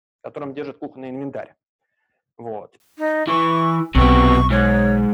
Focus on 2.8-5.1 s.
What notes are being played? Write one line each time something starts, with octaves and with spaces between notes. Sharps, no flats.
D#4
E3 C#6
B1 C3 F#3 B3 C#6
G#2 C#5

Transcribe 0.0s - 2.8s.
в котором держит кухонный инвентарь. Вот.